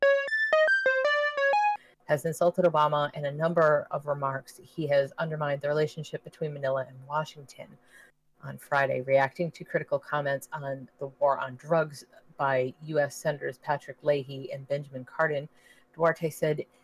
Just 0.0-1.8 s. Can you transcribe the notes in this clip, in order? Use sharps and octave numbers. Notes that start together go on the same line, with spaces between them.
C#5
A6
D#5
G6
C5
D5
C#5
G#5